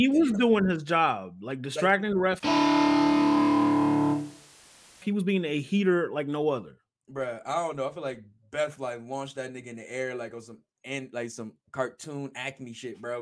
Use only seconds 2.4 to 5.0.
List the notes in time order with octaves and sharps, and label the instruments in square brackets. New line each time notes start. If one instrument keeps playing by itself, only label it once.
[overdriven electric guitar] D3 E4